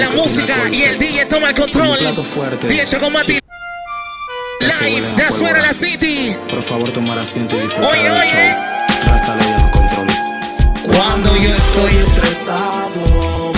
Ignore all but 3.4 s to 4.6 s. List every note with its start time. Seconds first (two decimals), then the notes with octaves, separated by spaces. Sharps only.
3.50 F5
3.87 D6
4.29 B4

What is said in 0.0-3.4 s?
la música y el DJ toma el control. DJ Chocomati